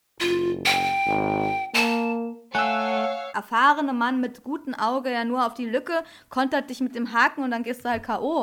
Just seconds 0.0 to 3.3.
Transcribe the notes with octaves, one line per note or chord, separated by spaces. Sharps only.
F#1 F4
G5
G#1
A#3 A5
A3 C#5 F5 F#5 G#5 E6 F#6